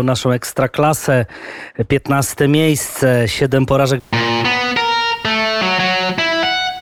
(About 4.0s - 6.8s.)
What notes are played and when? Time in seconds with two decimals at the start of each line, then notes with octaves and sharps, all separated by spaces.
4.13 A#2
4.45 B3
4.77 A#4
5.25 A3
5.62 F#3
5.80 F#3
6.18 E4
6.43 F#5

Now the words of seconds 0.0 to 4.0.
naszą ekstraklasę. 15 miejsce, 7 porażek